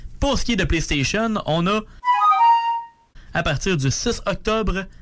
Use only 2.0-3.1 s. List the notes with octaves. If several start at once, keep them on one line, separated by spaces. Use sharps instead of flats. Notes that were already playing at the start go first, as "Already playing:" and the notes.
B5
G#5
D#6
G5
A#5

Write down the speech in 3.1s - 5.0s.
à partir du 6 octobre